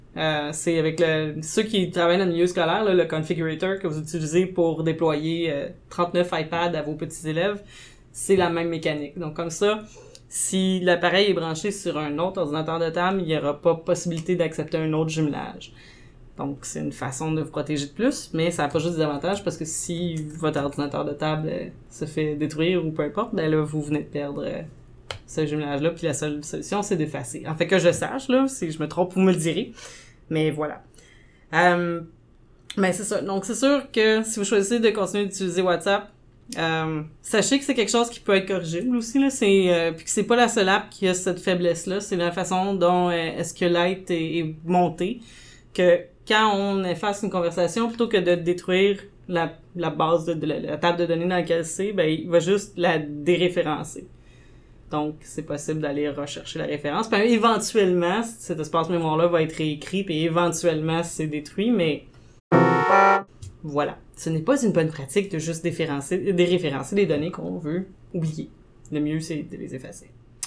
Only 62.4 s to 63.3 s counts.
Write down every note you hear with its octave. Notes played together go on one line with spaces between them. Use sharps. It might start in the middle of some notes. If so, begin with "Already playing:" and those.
C3 E3 F3 F#4 A4 A#4
G3 C#5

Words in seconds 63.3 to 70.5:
voilà. Ce n'est pas une bonne pratique de juste déréférencer, déréférencer les données qu'on veut oublier. Le mieux, c'est de les effacer.